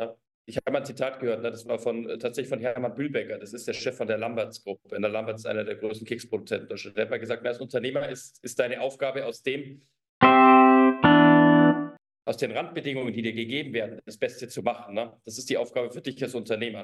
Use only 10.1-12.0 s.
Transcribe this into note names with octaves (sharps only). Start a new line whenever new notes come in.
C4 G4 C5 E5
E3 B3 D4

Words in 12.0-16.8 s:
aus den Randbedingungen, die dir gegeben werden, das Beste zu machen. Ne? Das ist die Aufgabe für dich als Unternehmer.